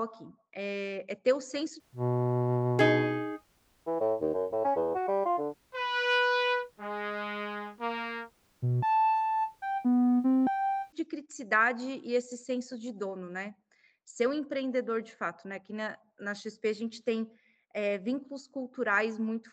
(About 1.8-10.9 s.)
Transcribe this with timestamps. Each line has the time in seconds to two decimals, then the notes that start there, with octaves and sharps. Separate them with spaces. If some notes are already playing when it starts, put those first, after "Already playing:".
1.95 B2
2.79 D#4 G#4
3.87 E3
4.00 A2
4.21 D#2
4.34 F#2
4.52 A2
4.65 C#4
4.76 E2
4.95 F#4
5.08 G3
5.25 F4
5.38 D3
5.75 B4
6.81 G#3
7.81 A#3
8.62 B2
8.82 A5
9.62 G5
9.85 B3
10.24 C4
10.47 G5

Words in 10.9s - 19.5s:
de criticidade e esse senso de dono, né? Ser um empreendedor de fato, né? Aqui na, na XP a gente tem é, vínculos culturais muito